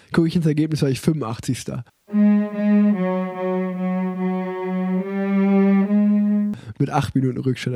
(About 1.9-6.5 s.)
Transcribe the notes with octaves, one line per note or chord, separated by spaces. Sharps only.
G#3
G#3
F#3
F#3
F#3
F#3
G3
G#3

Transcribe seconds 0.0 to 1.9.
Gucke ich ins Ergebnis, war ich 85.